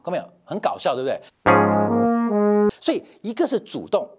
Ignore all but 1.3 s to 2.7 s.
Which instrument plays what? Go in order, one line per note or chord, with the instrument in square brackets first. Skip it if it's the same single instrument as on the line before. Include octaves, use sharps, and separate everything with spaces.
[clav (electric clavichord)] G#2 F3 C#4 G#4 [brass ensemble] G#3
[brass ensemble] A#3
G#3